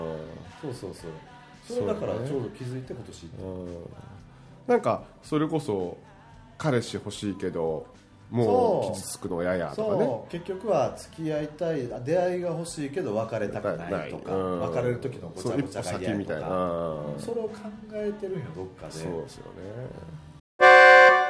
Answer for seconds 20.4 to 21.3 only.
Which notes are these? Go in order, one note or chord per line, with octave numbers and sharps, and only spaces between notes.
F#4 C5 D5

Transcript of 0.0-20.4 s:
そうそうそうそれだからちょうど気づいて今年なんかそれこそ彼氏欲しいけどもそう。う傷つくの嫌やとかね。そう。結局は付き合いたいあ出会いが欲しいけど別れたくないとかうん。別れる時のごちゃごちゃが嫌みたいな。それを考えてるんよどっかそうでですよね。